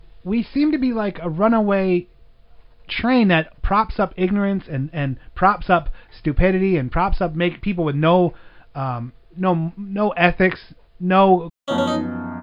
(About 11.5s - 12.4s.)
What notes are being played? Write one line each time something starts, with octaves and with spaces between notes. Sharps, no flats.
F#2 F3 B3 C#4 D#4
C#4
D#4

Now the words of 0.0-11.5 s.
we seem to be like a runaway train that props up ignorance and and props up stupidity and props up make people with no um no no ethics, no